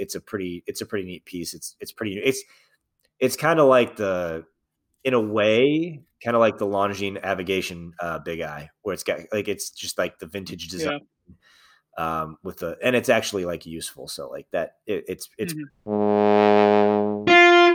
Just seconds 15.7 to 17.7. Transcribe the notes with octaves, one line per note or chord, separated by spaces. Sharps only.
G#2
F4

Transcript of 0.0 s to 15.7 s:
it's a pretty it's a pretty neat piece it's it's pretty it's it's kind of like the in a way kind of like the Longines Avigation uh, Big Eye where it's got like it's just like the vintage design um with the and it's actually like useful so like that it, it's it's Mhm.